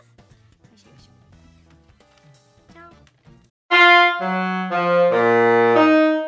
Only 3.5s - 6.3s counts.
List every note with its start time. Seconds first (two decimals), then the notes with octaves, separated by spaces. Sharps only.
3.72 F4
4.21 F#3
4.71 F3
5.11 A#2
5.76 D#4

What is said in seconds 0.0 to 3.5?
よいしょよいしょ。じゃん。